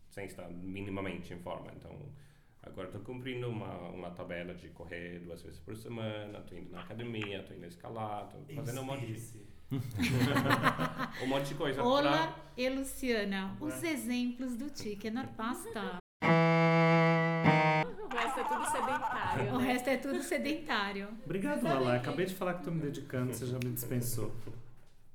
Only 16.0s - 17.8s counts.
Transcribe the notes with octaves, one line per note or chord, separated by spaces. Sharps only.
E3
D#3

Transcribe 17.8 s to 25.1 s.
O resto é tudo sedentário, O né? resto é tudo sedentário. Obrigado, Lala. Acabei de falar que estou me dedicando, você já me dispensou.